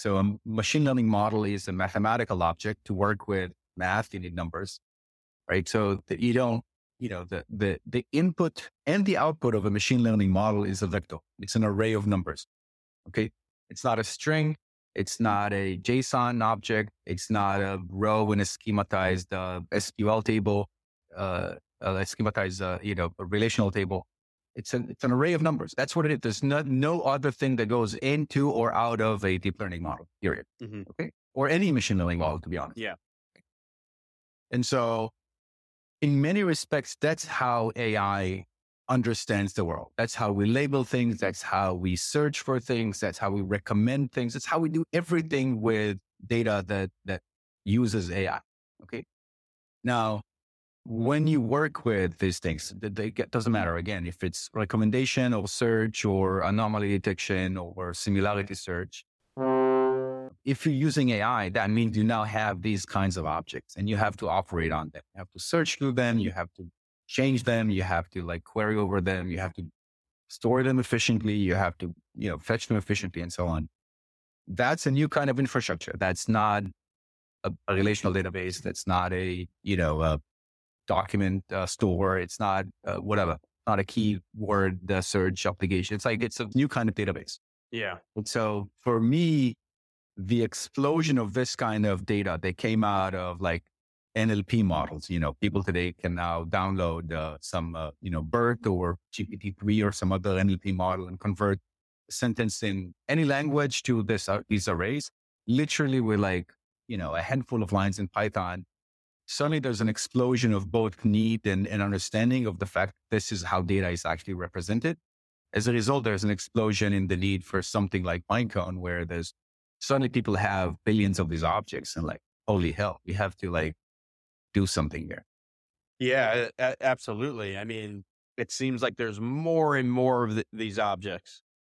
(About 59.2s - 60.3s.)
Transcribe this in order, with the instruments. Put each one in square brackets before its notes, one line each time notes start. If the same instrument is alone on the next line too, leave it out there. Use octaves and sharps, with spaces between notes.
[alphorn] C3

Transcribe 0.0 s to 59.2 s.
So a machine learning model is a mathematical object to work with math. You need numbers, right? So that you don't, you know, the, the, the input and the output of a machine learning model is a vector. It's an array of numbers. Okay. It's not a string. It's not a JSON object. It's not a row in a schematized uh, SQL table, uh, a schematized, uh, you know, a relational table. It's an, it's an array of numbers. That's what it is. There's no, no other thing that goes into or out of a deep learning model, period. Mm-hmm. Okay. Or any machine learning model, to be honest. Yeah. And so in many respects, that's how AI understands the world. That's how we label things. That's how we search for things. That's how we recommend things. That's how we do everything with data that, that uses AI. Okay. Now, when you work with these things, get, doesn't matter again if it's recommendation or search or anomaly detection or similarity search.